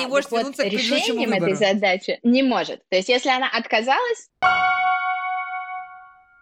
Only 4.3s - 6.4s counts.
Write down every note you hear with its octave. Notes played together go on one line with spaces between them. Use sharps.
F#5 C#6 F6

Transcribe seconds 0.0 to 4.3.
А, может так вот, вернуться к решением предыдущему этой выбору. задачи не может. То есть, если она отказалась,